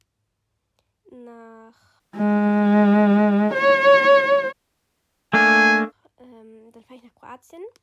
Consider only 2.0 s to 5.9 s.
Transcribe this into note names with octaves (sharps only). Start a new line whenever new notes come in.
G#3
C#5
A3 A#3 D4 G#5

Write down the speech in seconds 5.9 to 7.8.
ähm, dann fahre ich nach Kroatien